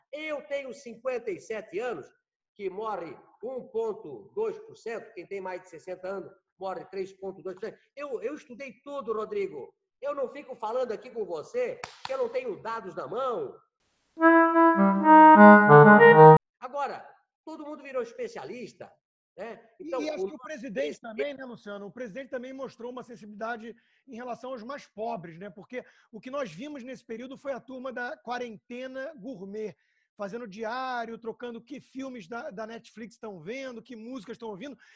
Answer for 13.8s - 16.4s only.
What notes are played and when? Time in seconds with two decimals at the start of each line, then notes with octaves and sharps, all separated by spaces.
14.19 E4
14.52 E4
14.77 G3
14.98 D#4
15.37 G#3
15.68 D3
15.85 G#3
15.99 A#4
16.13 D#3